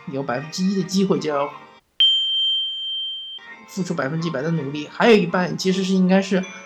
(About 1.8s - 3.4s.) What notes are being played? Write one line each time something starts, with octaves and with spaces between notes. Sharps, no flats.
G7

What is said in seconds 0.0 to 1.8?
有百分之一的机会就要。